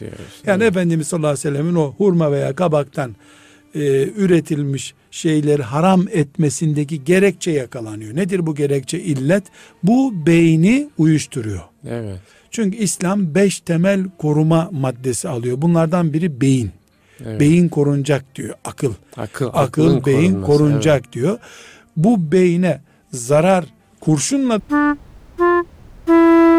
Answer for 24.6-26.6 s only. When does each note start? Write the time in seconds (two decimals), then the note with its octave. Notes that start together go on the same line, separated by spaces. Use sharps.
24.70 D4
25.39 F4
26.07 E4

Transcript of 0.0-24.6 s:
diyoruz. Yani Evet. Efendimiz sallallahu aleyhi ve sellemin o hurma veya kabaktan e, üretilmiş şeyleri haram etmesindeki gerekçe yakalanıyor. Nedir bu gerekçe illet? Bu beyni uyuşturuyor. Evet. Çünkü İslam beş temel koruma maddesi alıyor. Bunlardan biri beyin. evet. Beyin korunacak diyor. Akıl. akıl, Akıl, beyin korunması, korunacak diyor. Bu beyine zarar kurşunla